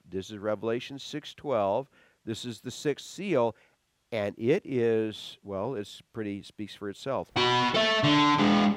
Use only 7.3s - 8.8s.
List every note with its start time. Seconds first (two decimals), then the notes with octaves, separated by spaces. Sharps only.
7.37 F#4 B5
7.74 A4 E5
8.03 D3
8.38 G#3 D4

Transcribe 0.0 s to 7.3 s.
This is Revelation 6:12. This is the sixth seal, and it is well, it's pretty speaks for itself.